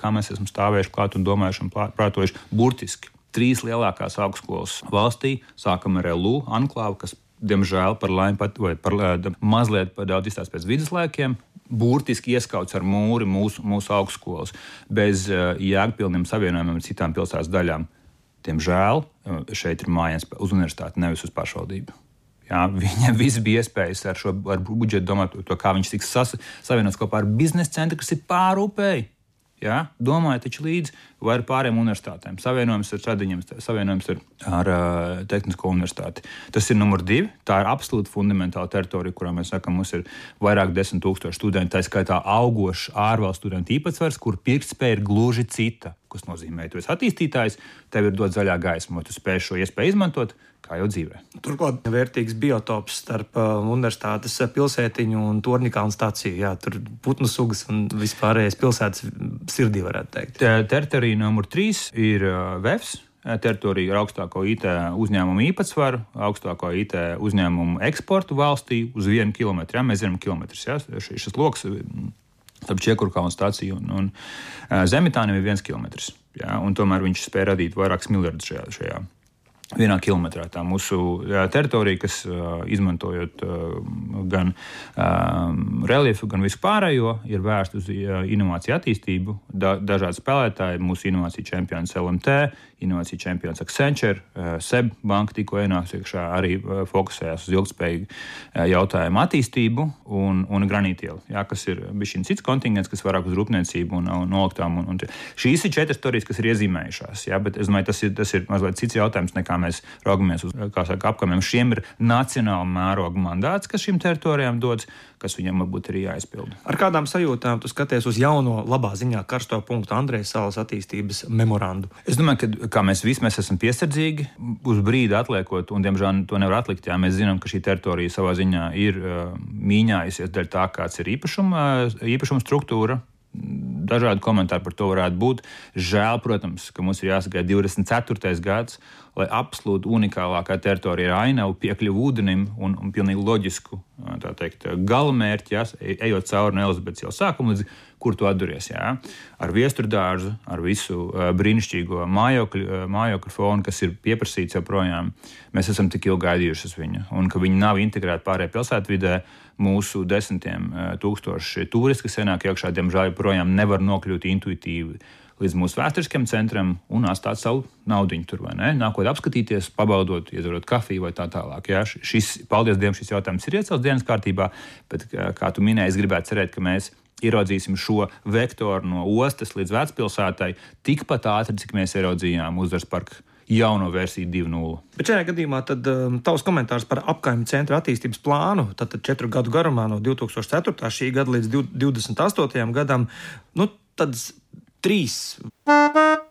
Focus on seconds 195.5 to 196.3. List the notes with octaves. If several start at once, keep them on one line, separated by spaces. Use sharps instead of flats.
D4
D#4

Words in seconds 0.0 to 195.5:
kā mēs esam stāvējuši klāt un domājuši un prātojuši burtiski trīs lielākās augstskolas valstī. Sākam ar LU anklāvu, kas diemžēl par laimi pat, vai par mazliet par daudz izstāsta pēc viduslaikiem. Burtiski ieskauts ar mūri mūsu, mūsu augstskolas, bez uh, jēgpilniem savienojumiem ar citām pilsētas daļām. Diemžēl šeit ir mājiņas uz universitāti, nevis uz pašvaldību. Jā, viņam viss bija iespējas ar šo ar budžetu domāt, to, kā viņš tiks savienots kopā ar biznesa centru, kas ir pārupēji. Ja? Domāju, taču līdzi vai ar pārējām universitātēm. Savienojums ar Čadiņiem, savienojums ar, ar uh, Tehnisko universitāti. Tas ir numur divi. Tā ir absolūti fundamentāla teritorija, kurā mēs sakām, mums ir vairāk desmit tūkstoši studentu. Tā skaitā augošs ārvalstu studentu īpatsvars, kur pirktspēja ir gluži cita. Tas nozīmē, ka tu esi attīstītājs, tev ir dot zaļā gaisma, tu spēj šo iespēju izmantot, kā jau dzīvē. Turklāt vērtīgs biotops starp uh, universitātes pilsētiņu un Tornikānu stāciju. Jā, tur putnu sugas un vispārējais pilsētas sirdī varētu teikt. Teritorija numur trīs ir uh, VEFS. Teritorija ar augstāko IT uzņēmumu īpatsvaru, augstāko IT uzņēmumu eksportu valstī uz vienu kilometru. Ja, mēs zinām. Ja, šis lokus starp Čiekurkalnu stāciju un, un Zemitāniem ir viens kilometrs. Ja, tomēr viņš spēja radīt vairākus miljardus šajā, šajā vienā kilometrā. Tā mūsu teritorija, kas izmantojot gan reliefu, gan vispārējo, ir vērsta uz inovāciju attīstību. Da, dažādi spēlētāji, mūsu inovāciju čempions LMT, inovāciju čempions Accenture, SEB banka tikko ienāks iekšā, arī fokusējās uz ilgspējīgu jautājumu attīstību un, un granītielu, jā, kas ir bijis cits kontingents, kas vairāk uz rūpniecību un, un noliktām. Un, un šīs ir četras storijas, kas ir iezīmējušās, jā, bet es domāju, tas ir, tas ir mazliet cits jautājums nekā kā mēs raugamies uz saka, apkamiem. Šiem ir nacionāla mēroga mandāts, kas šīm teritorijām dodas, kas viņam varbūt ir jāizpilda. Ar kādām sajūtām tu skaties uz jauno, labā ziņā karsto punktu Andrejas salas attīstības memorandu? Es domāju, ka mēs visi mēs esam piesardzīgi uz brīdi atliekot, un diemžēl to nevar atlikt. Jā, mēs zinām, ka šī teritorija savā ziņā ir uh, mīņājusies dēļ tā, kāds ir īpašuma, īpašuma struktūra dažādi komentāri par to varētu būt. Žēl, protams, ka mums ir jāsagaida 24. gads, lai absolūti unikālākā teritorija ir ainava, piekļuva ūdenim un, un pilnīgi loģisku teikt, galamērķi, ja, ejot cauri no Elizabetes jau sākuma līdz kur tu atduries. Jā. Ar viesturu dārzu, ar visu brīnišķīgo mājokļu, mājokļu fonu, kas ir pieprasīts joprojām, mēs esam tik ilgi gaidījuši uz viņu. Un ka viņi nav integrēti pārējā pilsētvidē, mūsu desmitiem tūkstoši turisti, kas ienāk iekšā, diemžēl joprojām nevar nokļūt intuitīvi līdz mūsu vēsturiskiem centram un atstāt savu naudu tur, vai ne? Nākot apskatīties, pabaudot, iedzerot kafiju vai tā tālāk. Jā, šis, paldies Dievam, šis jautājums ir iecelts dienas kārtībā, bet, kā tu minēji, es gribētu cerēt, ka mēs ieraudzīsim šo vektoru no ostas līdz vecpilsētai tikpat ātri, cik mēs ieraudzījām uzvaras parku jauno versiju 2.0. Bet šajā gadījumā tad, um, tavs komentārs par apkaimē centra attīstības plānu, tad četru gadu garumā, no 2004. šī gada līdz 2028. gadam, nu, tad trīs